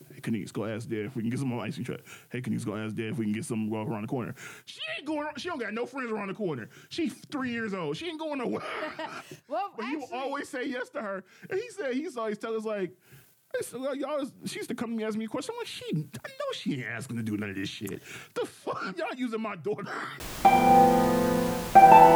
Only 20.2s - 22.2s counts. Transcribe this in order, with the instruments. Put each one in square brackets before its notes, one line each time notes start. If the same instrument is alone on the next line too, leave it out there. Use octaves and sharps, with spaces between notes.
[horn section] A2 F3 B3 [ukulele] G5
[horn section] E3 B3 E4 [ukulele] G5
[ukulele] A5